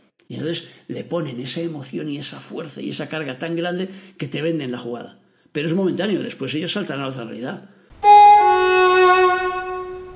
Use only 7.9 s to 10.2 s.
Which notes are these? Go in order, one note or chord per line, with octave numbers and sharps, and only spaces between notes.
G#4
F#4